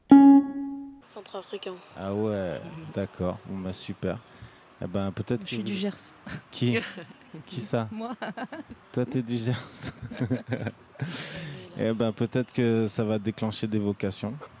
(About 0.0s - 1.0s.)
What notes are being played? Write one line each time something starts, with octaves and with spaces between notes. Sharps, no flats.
C#4